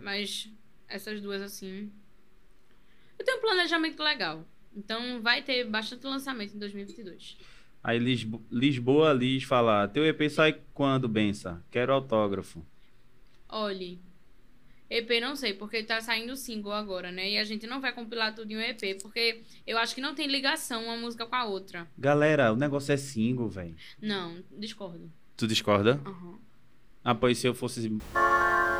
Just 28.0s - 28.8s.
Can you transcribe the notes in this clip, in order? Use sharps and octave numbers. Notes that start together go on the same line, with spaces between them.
A3 C#4 F4 D5
C5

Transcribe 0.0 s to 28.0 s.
Mas essas duas, assim. Eu tenho um planejamento legal. Então vai ter bastante lançamento em 2022. Aí Lisbo- Lisboa Liz fala: Teu EP sai quando, Bença? Quero autógrafo. Olhe. EP não sei, porque tá saindo single agora, né? E a gente não vai compilar tudo em um EP, porque eu acho que não tem ligação uma música com a outra. Galera, o negócio é single, velho. Não, discordo. Tu discorda? Aham. Ah, pois se eu fosse.